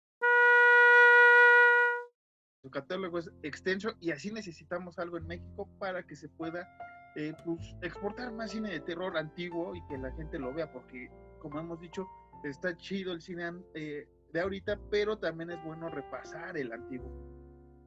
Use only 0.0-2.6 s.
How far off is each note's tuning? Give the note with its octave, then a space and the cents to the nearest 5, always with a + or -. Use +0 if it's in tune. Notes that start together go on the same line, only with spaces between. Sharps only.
B4 -40